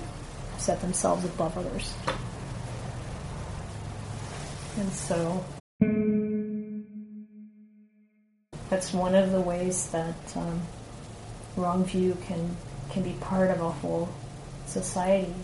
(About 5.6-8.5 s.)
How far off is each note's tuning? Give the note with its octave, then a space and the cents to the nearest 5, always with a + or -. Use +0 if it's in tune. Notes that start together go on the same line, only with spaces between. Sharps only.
G#3 +35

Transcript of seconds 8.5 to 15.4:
that's one of the ways that um, wrong view can can be part of a whole society.